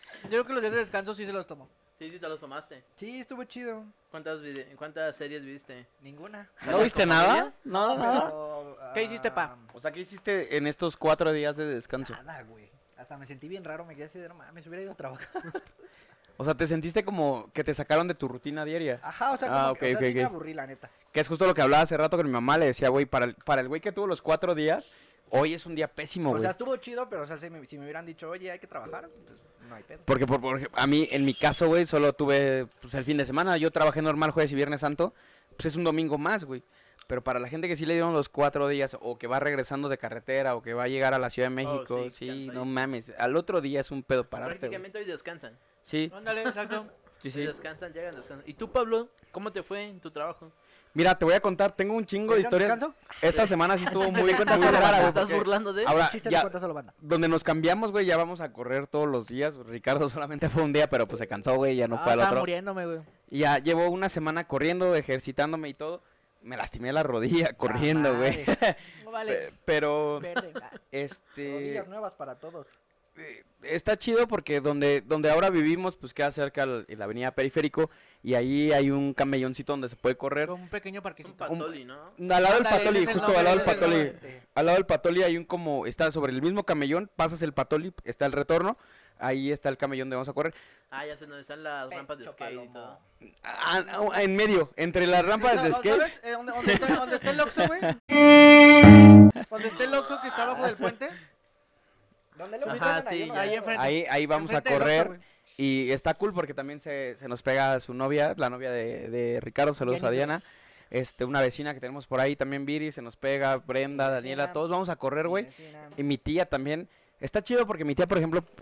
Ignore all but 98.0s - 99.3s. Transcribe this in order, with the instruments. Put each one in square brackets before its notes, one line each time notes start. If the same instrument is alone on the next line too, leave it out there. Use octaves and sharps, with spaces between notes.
[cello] D4
[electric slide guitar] G#2